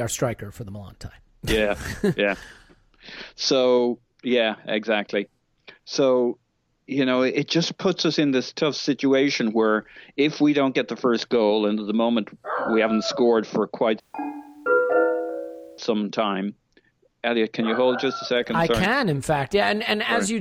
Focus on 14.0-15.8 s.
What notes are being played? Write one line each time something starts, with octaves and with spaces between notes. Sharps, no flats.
D4 F#5 A5
F4 G#4 B4
E4 B4 C5 D#5 F5
C#5